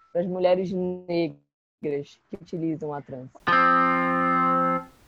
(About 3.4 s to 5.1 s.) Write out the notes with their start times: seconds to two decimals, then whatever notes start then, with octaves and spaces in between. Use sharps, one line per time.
3.48 F3 C4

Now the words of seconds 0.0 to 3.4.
para as mulheres negras que utilizam a trança?